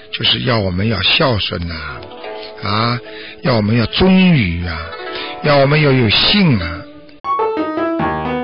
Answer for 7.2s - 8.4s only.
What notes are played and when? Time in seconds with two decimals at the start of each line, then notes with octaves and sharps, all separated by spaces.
7.24 C#6
7.39 A4
7.57 D#4
7.77 E4
7.99 D#2
8.25 B3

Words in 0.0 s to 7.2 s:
就是要我们要孝顺呐，啊，要我们要忠于啊，要我们要有信啊，